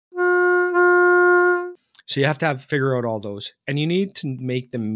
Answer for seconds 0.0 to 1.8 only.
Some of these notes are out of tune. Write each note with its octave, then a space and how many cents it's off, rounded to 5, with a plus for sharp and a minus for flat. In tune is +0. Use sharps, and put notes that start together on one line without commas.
F4 +40
F4 +35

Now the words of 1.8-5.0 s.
So you have to have figure out all those and you need to make them